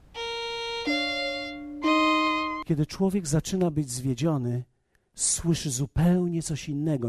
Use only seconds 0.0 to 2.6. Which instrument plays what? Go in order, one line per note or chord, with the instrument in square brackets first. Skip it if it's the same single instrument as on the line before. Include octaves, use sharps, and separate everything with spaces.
[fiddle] A#4
[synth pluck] D4 C#5 [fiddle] F5
[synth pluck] D#4 [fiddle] D#5 [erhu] C6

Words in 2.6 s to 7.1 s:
kiedy człowiek zaczyna być zwiedziony, słyszy zupełnie coś innego